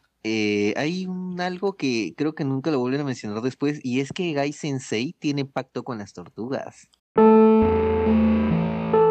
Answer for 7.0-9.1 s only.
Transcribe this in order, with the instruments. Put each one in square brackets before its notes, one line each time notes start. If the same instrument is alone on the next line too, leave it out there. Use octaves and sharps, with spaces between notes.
[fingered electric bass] A3 [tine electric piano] A4
[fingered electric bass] E2
A3
E3
[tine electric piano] A4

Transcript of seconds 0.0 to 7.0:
eh, hay un algo que creo que nunca lo vuelven a mencionar después, y es que Gai Sensei tiene pacto con las tortugas.